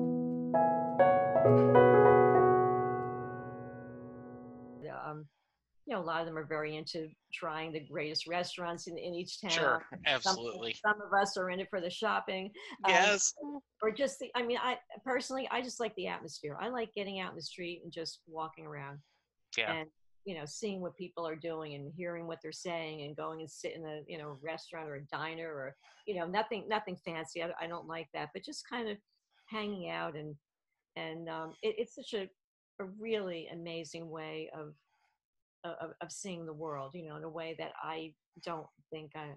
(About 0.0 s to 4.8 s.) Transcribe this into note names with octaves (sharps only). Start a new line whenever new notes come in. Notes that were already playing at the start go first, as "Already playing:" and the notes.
Already playing: E3 B3
E5 G#5
C#5 F#5
E5
B2 B3 G#4 C#5
C#5
F#4 B4
G#4
F#4 B4
F#4